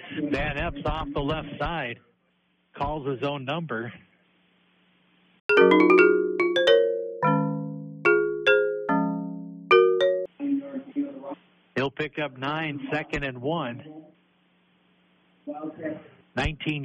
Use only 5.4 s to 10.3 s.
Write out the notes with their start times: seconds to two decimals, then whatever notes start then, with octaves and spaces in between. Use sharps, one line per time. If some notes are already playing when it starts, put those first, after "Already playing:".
5.49 G#4
5.57 F#3 C#4 F#4 A#4
5.71 D#4
5.80 F4
5.90 F#4
5.98 F4 G#4
6.40 F4
6.56 C5
6.67 A#4 C#5
7.23 D#3 G#3 C#4
8.05 F4 G#4
8.47 G#4 C5
8.89 F3 G#3 C#4
9.71 F#4 A#4
10.01 C#5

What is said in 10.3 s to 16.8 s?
He'll pick up nine, second and one. 19